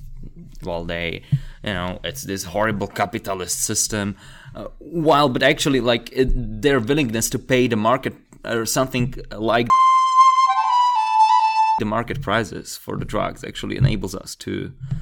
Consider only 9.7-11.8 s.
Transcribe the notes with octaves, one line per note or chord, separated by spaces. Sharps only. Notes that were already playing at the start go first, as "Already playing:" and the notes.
Already playing: C6
G5
A5
C6
B5
B5
A5
A5
B5
A5